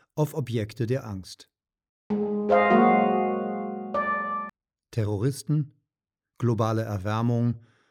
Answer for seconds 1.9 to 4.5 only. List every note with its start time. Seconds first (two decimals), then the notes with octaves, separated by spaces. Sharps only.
2.10 G#3
2.49 G#4 C5 D#5 F5
2.70 F#3 G#3 A#3 F#4
3.94 D5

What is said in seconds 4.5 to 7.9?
Terroristen, globale Erwärmung,